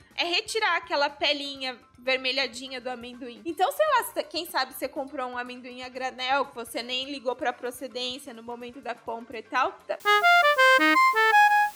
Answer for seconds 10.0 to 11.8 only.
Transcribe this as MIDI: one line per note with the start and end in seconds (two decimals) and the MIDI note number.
10.06 10.18 68
10.23 10.40 77
10.43 10.52 74
10.58 10.77 72
10.80 10.94 63
10.95 11.10 84
11.16 11.30 69
11.32 11.49 80
11.49 11.65 80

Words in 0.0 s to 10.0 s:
é retirar aquela pelinha vermelhadinha do amendoim. Então, sei lá, quem sabe você comprou um amendoim a granel, que você nem ligou pra procedência no momento da compra e tal.